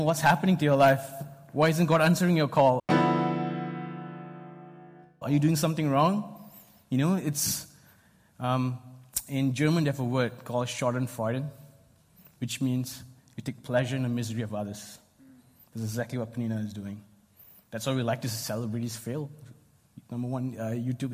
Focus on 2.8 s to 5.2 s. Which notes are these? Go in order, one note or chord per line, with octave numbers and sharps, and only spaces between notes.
D3 F3 B3 E4